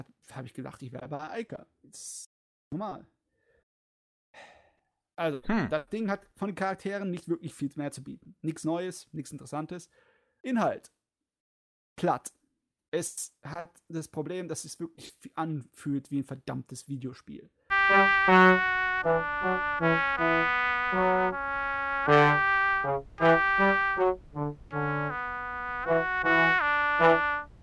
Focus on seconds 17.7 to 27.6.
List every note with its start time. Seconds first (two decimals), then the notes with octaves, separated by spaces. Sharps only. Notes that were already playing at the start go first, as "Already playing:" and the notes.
Already playing: G4
17.90 G3
18.28 F#3 F#4
19.04 E3 D4
19.42 F#3
19.80 E3 C#4
20.17 E3 B3
20.93 F#3
21.32 C#4
22.07 D3 G4
22.83 C#3
23.21 E3 G4
23.59 G3
23.97 F#3
24.35 D3
24.73 D3 C#4
25.10 B3
25.86 E3 F#4
26.24 E3 F#4
26.62 D4
27.00 E3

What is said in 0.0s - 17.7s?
habe ich gedacht, ich wäre bei Eika. Ist normal. Also, hm. das Ding hat von den Charakteren nicht wirklich viel mehr zu bieten. Nichts Neues, nichts Interessantes. Inhalt. Platt. Es hat das Problem, dass es wirklich anfühlt wie ein verdammtes Videospiel.